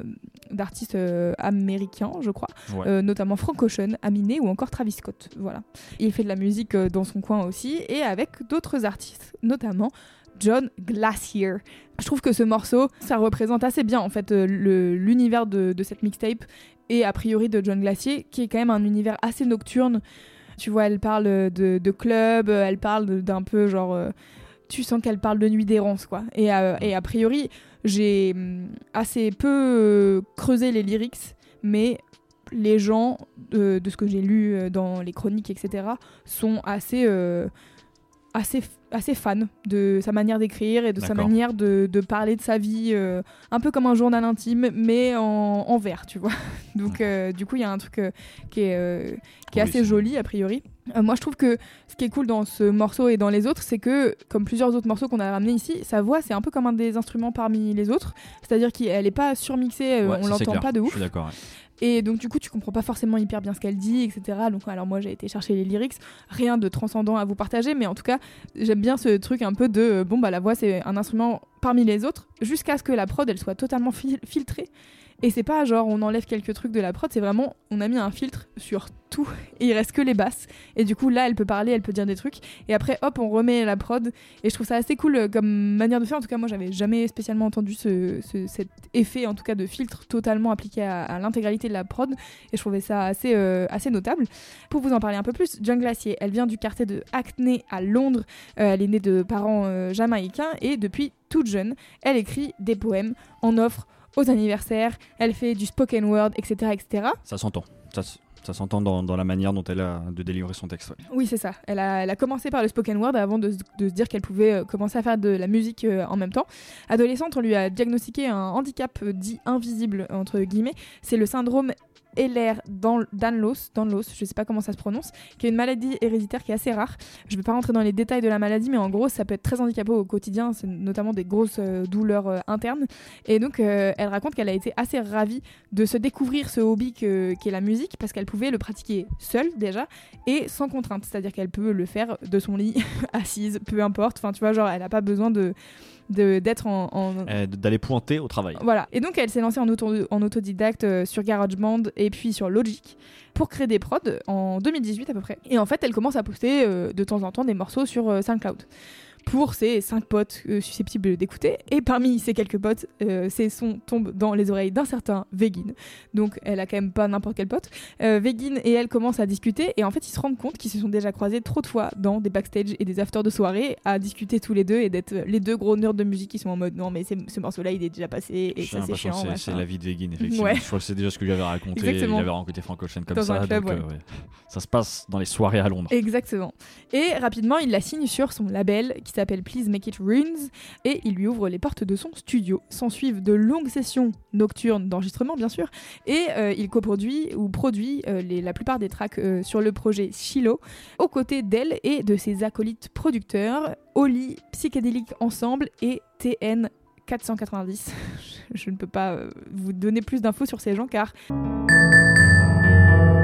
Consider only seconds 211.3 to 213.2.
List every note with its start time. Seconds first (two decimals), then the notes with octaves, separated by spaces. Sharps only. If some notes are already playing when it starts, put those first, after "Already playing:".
Already playing: C#2 C#4
211.44 A3
211.68 E3 A6
211.92 A2 A6
212.16 F#2 A6
212.40 F#1
212.63 F#2
212.88 E3